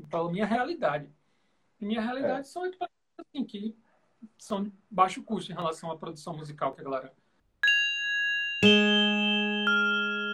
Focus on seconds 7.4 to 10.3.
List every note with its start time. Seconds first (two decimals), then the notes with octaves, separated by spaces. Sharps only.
7.63 G#6 F7
8.63 G#3 E7 G7
9.67 F6